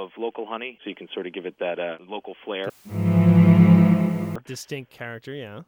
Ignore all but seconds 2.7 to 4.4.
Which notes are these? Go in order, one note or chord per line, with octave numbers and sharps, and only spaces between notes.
G#2 E3 F3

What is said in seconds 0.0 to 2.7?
of local honey, so you can sort of give it that uh, local flair.